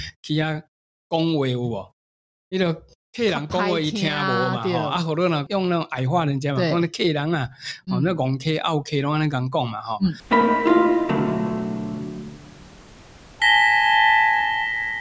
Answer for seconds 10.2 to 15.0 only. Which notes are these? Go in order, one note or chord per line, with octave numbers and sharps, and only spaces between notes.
A2 A3 A#3 D#4 B5
E4 F4 D#5 F5
B2 D3 F#3 A3
G#5 A5 A#6 B6 G7